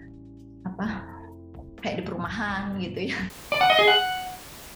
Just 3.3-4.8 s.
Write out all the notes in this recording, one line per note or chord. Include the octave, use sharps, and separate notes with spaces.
D5
F#5
D#5
G#4
F#5